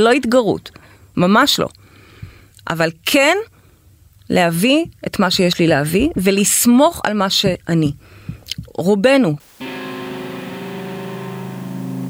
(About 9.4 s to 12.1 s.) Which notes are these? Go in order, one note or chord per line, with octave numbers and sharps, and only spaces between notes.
C3 F#3